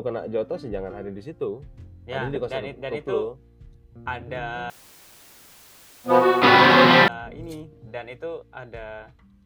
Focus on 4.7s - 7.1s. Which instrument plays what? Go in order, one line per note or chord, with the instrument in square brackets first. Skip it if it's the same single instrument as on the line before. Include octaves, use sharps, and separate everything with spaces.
[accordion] B2 F3 B3
F#4
[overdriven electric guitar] C#3 B3 [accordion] G3 F#4 B4
[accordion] C5
[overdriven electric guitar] F3 G3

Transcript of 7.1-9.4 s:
ini dan itu ada